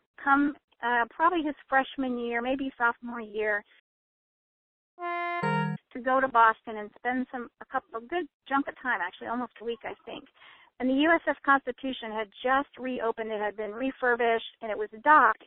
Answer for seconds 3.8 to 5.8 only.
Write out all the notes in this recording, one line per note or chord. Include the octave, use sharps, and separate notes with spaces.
F4
D#3 G3 A#4 G#6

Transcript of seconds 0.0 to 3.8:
come uh, probably his freshman year, maybe sophomore year,